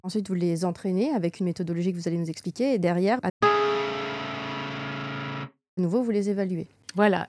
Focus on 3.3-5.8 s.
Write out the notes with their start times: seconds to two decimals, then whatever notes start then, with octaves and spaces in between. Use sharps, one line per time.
3.42 C#3 A3 G#4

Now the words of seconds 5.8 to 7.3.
nouveau, vous les évaluez. Voilà.